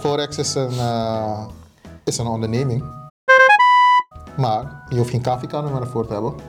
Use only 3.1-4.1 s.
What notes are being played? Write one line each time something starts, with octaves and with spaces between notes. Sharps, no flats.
C5
C5
G#5
B5